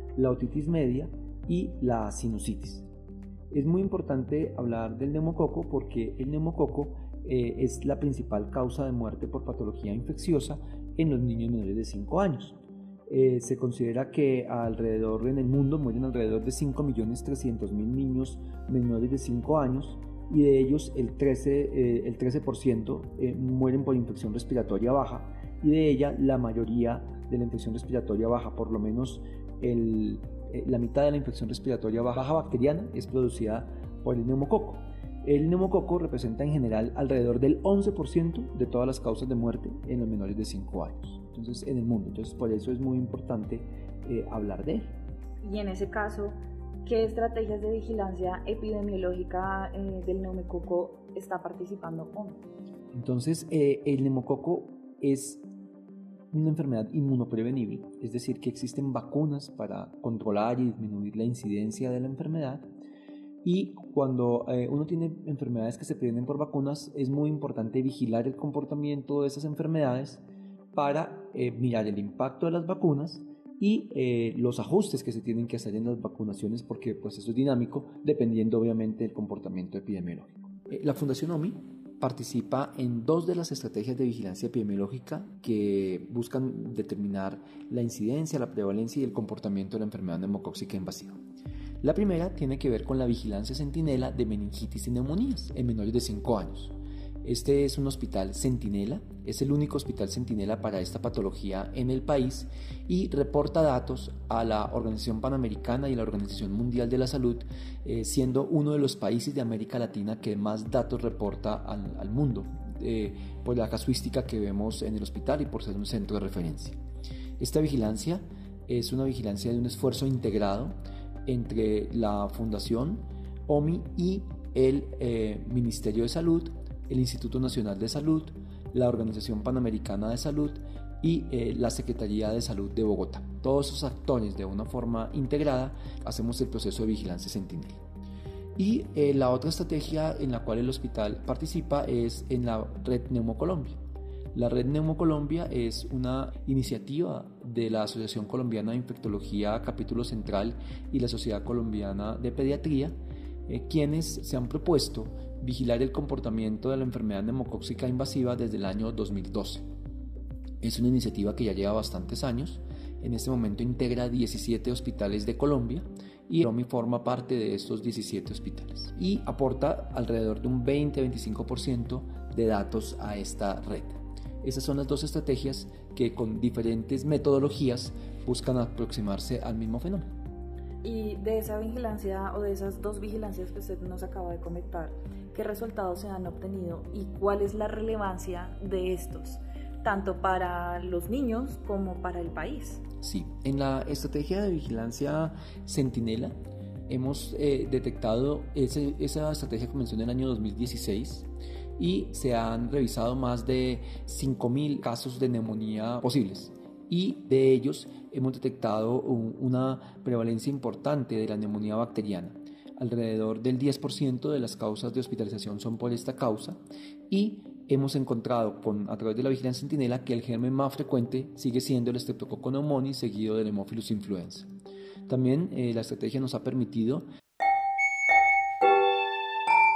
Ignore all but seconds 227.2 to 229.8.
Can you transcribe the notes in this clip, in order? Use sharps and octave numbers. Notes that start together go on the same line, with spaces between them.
E5 G5
C#7
E5 G5
G4 B4 G5 A5
A5 A#5 D7